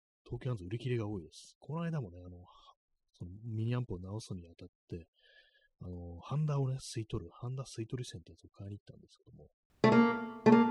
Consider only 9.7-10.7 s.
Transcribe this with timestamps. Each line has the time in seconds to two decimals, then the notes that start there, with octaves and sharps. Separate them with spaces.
9.84 A3
9.92 A#3
10.46 A3
10.52 A#3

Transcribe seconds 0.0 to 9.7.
東京ハンズ売り切れが多いです。この間もね、あの、そのミニアンプを直すにあたって、あの、ハンダをね、吸い取る、ハンダ吸い取り線ってやつを買いに行ったんですけども、